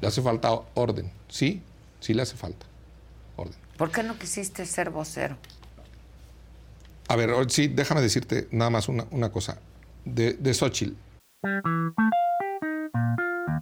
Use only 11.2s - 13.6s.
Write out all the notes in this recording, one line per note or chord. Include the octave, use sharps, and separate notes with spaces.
G3
E3
A3
F5
G4
D#4
A#2
F4
D#2